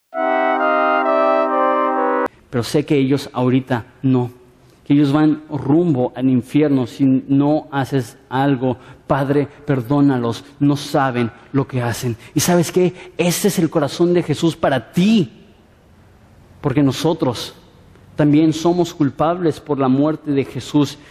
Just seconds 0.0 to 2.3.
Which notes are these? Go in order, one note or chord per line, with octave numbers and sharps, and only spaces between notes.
C4 D#4 G4 E5 F#5
D#5 F5
D5 E5
C5 D5
B4 C#5